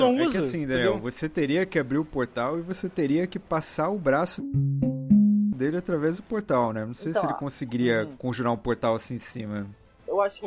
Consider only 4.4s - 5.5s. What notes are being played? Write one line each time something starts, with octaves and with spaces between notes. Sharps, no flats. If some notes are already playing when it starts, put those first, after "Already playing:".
Already playing: C#4
C#3
C4
G#3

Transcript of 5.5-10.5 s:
dele através do portal, né? Não sei então, se ele conseguiria hum. conjurar um portal assim em cima. Eu acho